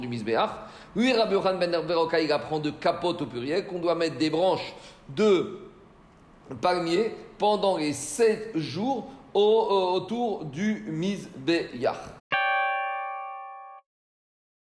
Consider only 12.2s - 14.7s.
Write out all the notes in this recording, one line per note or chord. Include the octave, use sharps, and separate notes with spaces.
C#5 D5 G5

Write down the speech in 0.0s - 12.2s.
du Misbeach, lui Rabbi Yohan Ben Beroka il apprend de capote au pluriel qu'on doit mettre des branches de palmier pendant les 7 jours euh, autour du Misbeach.